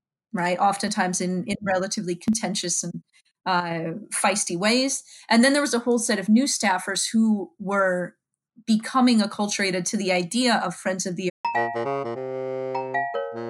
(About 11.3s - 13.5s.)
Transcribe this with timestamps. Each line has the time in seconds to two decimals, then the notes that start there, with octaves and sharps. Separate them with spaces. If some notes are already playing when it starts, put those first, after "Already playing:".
11.45 A#5
11.55 A#2 F5 G#5
11.75 A#2
11.85 C#3
12.04 A#2
12.15 C3
12.75 G5 A#5
12.94 F5 G#5
13.14 A#4 C#5
13.35 A#2